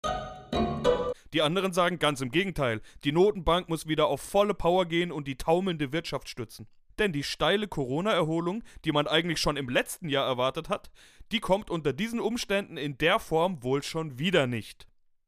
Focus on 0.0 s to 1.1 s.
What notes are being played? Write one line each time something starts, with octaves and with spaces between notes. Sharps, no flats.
D#5 F5 F#5
D2 F4 C#6
C#4 B4 D5 E5 B5 D6